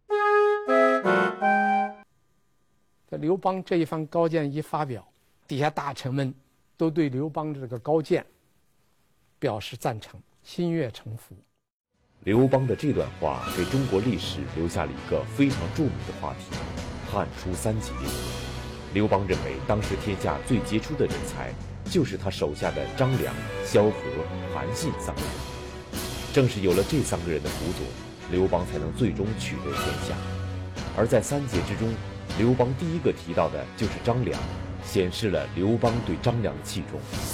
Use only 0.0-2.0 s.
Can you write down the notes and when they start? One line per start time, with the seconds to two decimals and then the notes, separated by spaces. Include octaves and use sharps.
0.10 G#4
0.67 C4 G#4 E5
1.04 A#2 F3 G3 A3 F4 F#4
1.41 G#3 G5